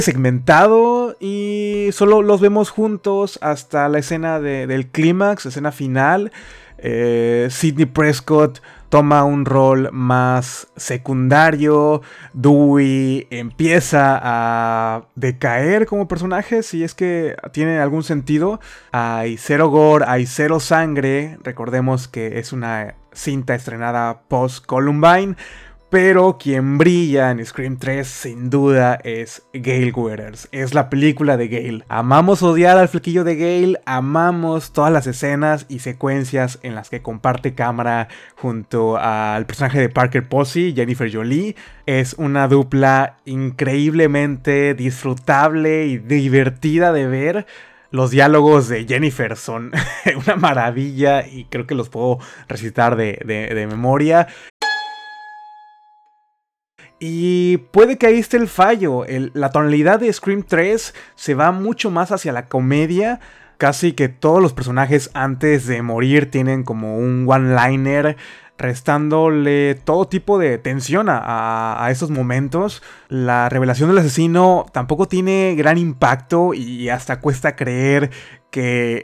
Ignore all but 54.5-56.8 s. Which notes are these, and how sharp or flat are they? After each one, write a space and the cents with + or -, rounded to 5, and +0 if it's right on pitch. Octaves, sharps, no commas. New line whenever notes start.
G#5 +30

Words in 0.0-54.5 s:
segmentado y solo los vemos juntos hasta la escena del clímax, escena final. Eh, Sidney Prescott toma un rol más secundario. Dewey empieza a decaer como personaje, si es que tiene algún sentido. Hay cero gore, hay cero sangre. Recordemos que es una cinta estrenada post Columbine. Pero quien brilla en Scream 3 sin duda es Gail Weathers. Es la película de Gail. Amamos odiar al flequillo de Gail, amamos todas las escenas y secuencias en las que comparte cámara junto al personaje de Parker Posey, Jennifer Jolie. Es una dupla increíblemente disfrutable y divertida de ver. Los diálogos de Jennifer son una maravilla y creo que los puedo recitar de, de memoria.